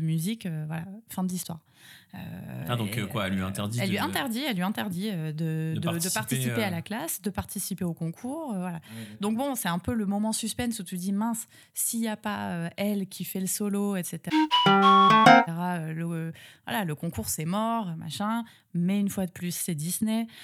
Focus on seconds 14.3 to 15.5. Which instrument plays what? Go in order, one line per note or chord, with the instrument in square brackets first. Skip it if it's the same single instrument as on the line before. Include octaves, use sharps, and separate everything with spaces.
[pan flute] D#4
B5
[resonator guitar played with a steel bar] G3
[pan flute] C#6
[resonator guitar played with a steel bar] A3
A#3 C4 F#5